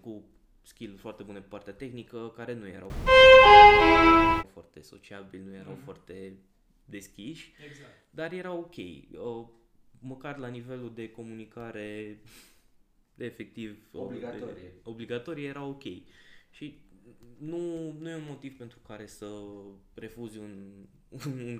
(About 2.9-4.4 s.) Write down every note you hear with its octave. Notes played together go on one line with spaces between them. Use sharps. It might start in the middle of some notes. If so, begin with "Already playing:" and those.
C5
G#4
E4